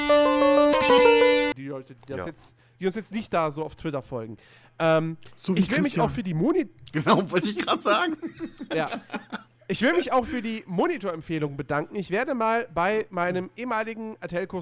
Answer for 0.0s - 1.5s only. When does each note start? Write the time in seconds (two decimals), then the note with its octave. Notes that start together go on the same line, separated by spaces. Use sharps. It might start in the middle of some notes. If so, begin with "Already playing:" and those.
Already playing: D4
0.09 D5
0.25 C5
0.41 C#5
0.57 D5
0.73 D#4 C5
0.81 D4
0.90 C#4 B4
0.98 D4
1.05 A#4
1.21 B4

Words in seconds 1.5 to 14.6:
die Leute, die, das Ja. jetzt, die uns jetzt nicht da so auf Twitter folgen. Ähm, So wie ich will mich Christian. auch für die Moni Genau, wollte ich gerade sagen. ja. Ich will mich auch für die Monitorempfehlung bedanken. Ich werde mal bei meinem ehemaligen Atelco